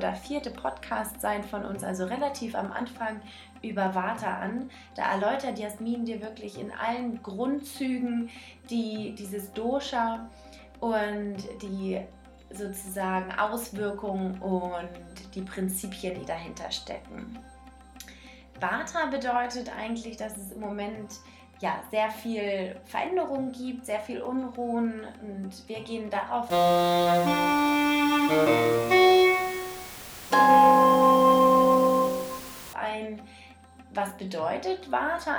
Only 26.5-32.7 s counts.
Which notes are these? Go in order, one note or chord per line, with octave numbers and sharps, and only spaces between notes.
F3
D4
D#3
A#2
F#4
D#3 F#3 C4 C5 G#5 C6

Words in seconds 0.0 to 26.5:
oder vierte Podcast sein von uns, also relativ am Anfang über Vata an. Da erläutert Jasmin dir wirklich in allen Grundzügen die, dieses Dosha und die sozusagen Auswirkungen und die Prinzipien, die dahinter stecken. Vata bedeutet eigentlich, dass es im Moment ja, sehr viel Veränderung gibt, sehr viel Unruhen und wir gehen darauf